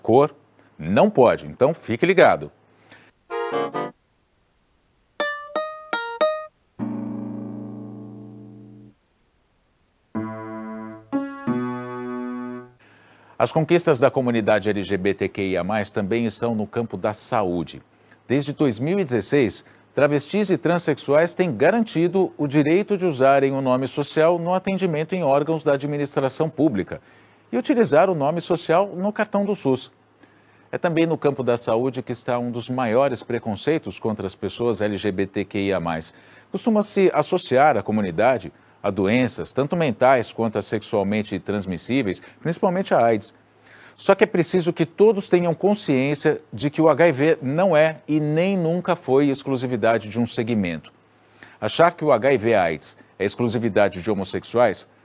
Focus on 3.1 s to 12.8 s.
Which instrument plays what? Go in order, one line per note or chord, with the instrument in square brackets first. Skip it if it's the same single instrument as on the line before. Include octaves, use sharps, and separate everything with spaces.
[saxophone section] F4 G#4 A#4
A#2 D3 G#3 A#3 C#4
D3 F3 G3 B3 D4
[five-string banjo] D5
D#5
A#4
D#5
[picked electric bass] A#2 G#3 A#3 D4
[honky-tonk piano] A2
C#4
B2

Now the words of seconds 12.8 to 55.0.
As conquistas da comunidade LGBTQIA, também estão no campo da saúde. Desde 2016, travestis e transexuais têm garantido o direito de usarem o nome social no atendimento em órgãos da administração pública e utilizar o nome social no cartão do SUS. É também no campo da saúde que está um dos maiores preconceitos contra as pessoas LGBTQIA. Costuma-se associar a comunidade a doenças, tanto mentais quanto sexualmente transmissíveis, principalmente a AIDS. Só que é preciso que todos tenham consciência de que o HIV não é e nem nunca foi exclusividade de um segmento. Achar que o HIV-AIDS é exclusividade de homossexuais